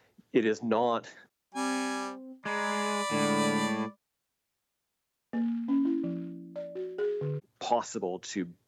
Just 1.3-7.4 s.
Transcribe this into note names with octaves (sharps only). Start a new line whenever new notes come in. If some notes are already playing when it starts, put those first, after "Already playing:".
G3 C4 G#5
G#3 D5 A#5 B5
A2 D3 G#3
A#3
C#4
E4
F3
D5
F#4
G#4
D3